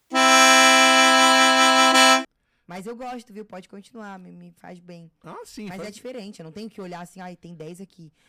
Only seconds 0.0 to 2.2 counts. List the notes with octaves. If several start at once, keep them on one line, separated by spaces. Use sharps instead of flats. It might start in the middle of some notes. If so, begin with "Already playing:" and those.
C4 E4
C4 E4